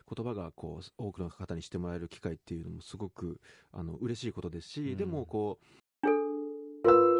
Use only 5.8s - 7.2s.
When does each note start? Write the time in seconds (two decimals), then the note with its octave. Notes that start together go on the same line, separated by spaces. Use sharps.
6.03 D4 G#4 A4
6.84 F4 A#4 B4 E6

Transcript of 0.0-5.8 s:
言葉がこう多くの方にしてもらえる機会っていうのもすごくあの嬉しいことですし、うん、でもこう